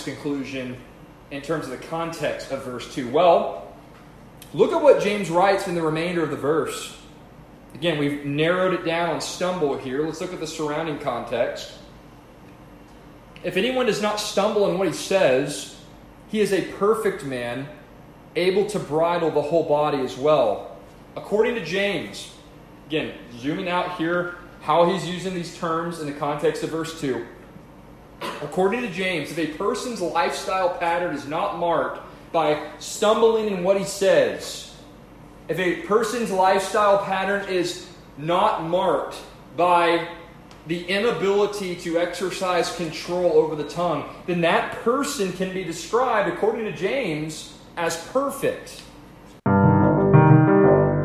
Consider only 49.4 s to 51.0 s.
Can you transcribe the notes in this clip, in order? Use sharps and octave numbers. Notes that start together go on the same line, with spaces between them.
G2
D#3
G1
G3
D#3
D#3
G3
G1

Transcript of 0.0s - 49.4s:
conclusion in terms of the context of verse 2? Well, look at what James writes in the remainder of the verse. Again, we've narrowed it down on stumble here. Let's look at the surrounding context. If anyone does not stumble in what he says, he is a perfect man, able to bridle the whole body as well. According to James, again, zooming out here, how he's using these terms in the context of verse 2. According to James, if a person's lifestyle pattern is not marked by stumbling in what he says, if a person's lifestyle pattern is not marked by the inability to exercise control over the tongue, then that person can be described, according to James, as perfect.